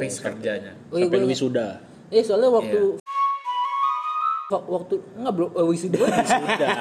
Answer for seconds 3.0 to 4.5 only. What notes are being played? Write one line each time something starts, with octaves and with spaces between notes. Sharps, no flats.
C#6
B5
C#6
D#6
D#6
E6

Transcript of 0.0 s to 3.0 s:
pace kerjanya. Oh iya, Sampai wisuda. Eh soalnya waktu Iya.